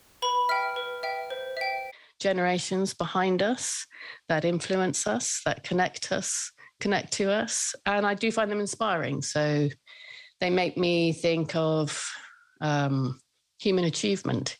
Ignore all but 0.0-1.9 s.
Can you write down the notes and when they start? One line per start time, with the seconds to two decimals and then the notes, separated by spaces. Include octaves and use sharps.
0.22 B4 B5
0.49 E5 G5 F6
0.76 B4
1.03 E5 G5
1.30 C5
1.57 E5 G5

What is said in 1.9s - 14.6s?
generations behind us that influence us, that connect us, connect to us. And I do find them inspiring. So they make me think of um, human achievement.